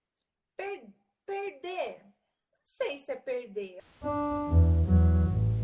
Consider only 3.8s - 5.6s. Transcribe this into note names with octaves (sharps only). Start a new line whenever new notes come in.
D4
E2
E2 F#3
A1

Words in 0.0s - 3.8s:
Per perder. Não sei se é perder.